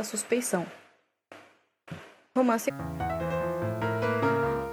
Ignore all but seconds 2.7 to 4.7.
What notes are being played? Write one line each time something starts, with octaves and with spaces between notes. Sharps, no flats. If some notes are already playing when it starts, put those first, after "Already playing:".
Already playing: C#3
E2
E2 F#5
E5
E3 C5
C5
F3
A2
A2 A#4
A#3 B4
C#3 A#4
C#2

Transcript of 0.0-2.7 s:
suspeição. Romance